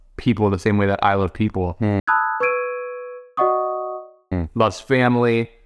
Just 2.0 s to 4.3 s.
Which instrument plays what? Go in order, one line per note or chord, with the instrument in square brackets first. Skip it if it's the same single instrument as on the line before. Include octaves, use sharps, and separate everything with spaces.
[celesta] A5 B5 D#6 E6 F#6 G#6
B4 C#6 E6 G#6 D7 D#7
F#4 D5 D#5 F#5 C#6 D#6